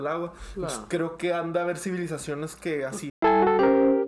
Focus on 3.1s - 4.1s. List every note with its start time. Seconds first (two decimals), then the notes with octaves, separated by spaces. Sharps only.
3.22 G3 E4 A4 G#5
3.42 F#4 A4
3.59 C#4 G4 A#4 C5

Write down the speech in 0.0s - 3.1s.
del agua. Entonces, creo que han de haber civilizaciones que así